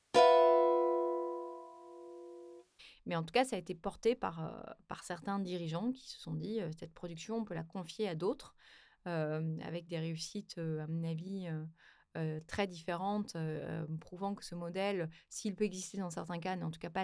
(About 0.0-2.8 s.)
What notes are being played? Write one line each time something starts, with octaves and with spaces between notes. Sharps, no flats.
F4 B4 E5 F#5